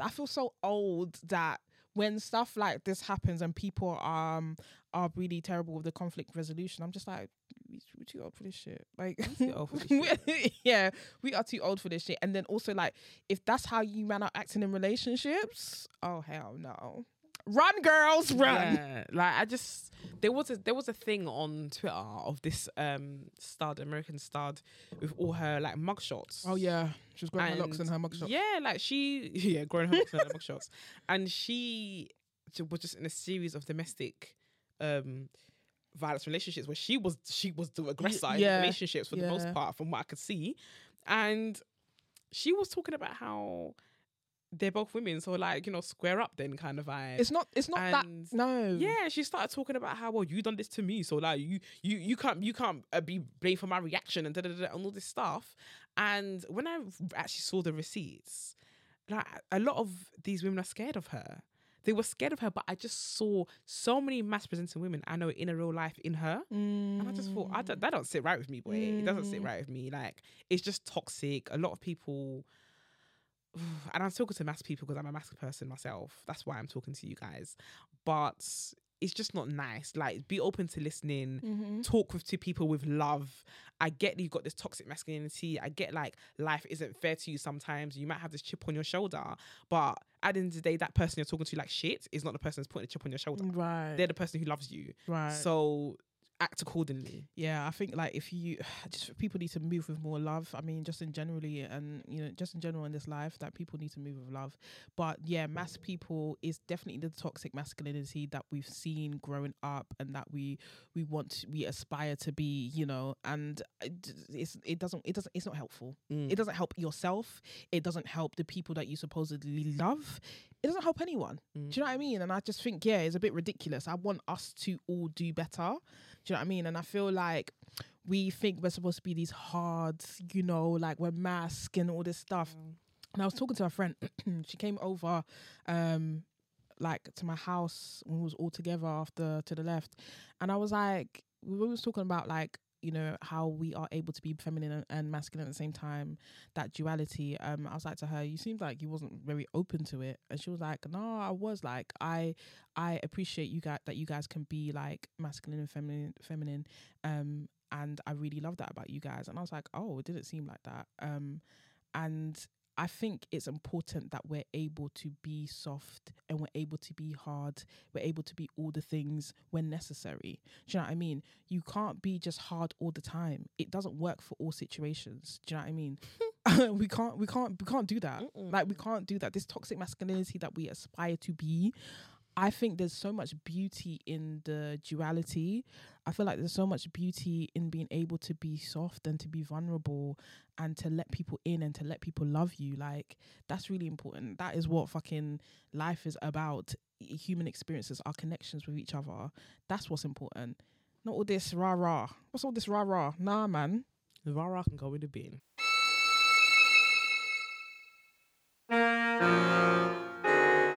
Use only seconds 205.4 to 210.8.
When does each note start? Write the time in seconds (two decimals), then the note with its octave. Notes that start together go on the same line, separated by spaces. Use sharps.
205.60 E6 C#7
208.71 A#3
209.20 F#2 A#2 F3
210.25 D3 D#3 C4 F#4 G#4